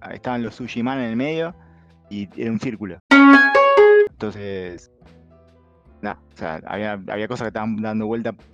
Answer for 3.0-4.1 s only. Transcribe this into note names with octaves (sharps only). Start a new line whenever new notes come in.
C#4
G#5
C#5
G#4